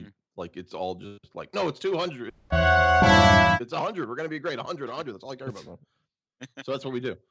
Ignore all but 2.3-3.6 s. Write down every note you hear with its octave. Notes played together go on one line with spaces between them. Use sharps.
E2 C5 C#5 E5 F#5
G2 A#2 F#3 D4 E4 C#5 F5 A5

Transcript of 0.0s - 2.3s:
Mm. like it's all just like no, it's 200.